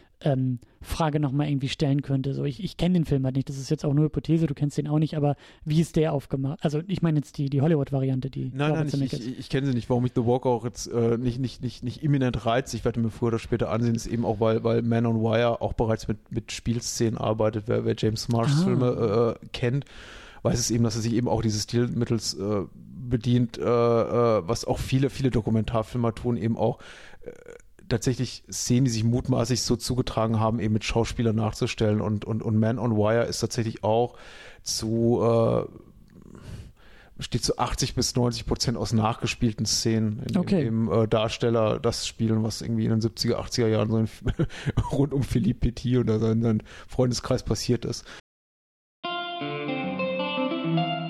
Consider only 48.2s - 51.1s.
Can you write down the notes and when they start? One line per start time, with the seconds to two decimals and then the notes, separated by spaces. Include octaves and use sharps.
49.05 F4
49.41 D3
49.68 C4
49.83 F#2
49.99 C5
50.19 D4
50.37 C4
50.51 E4
50.64 E3
50.77 F5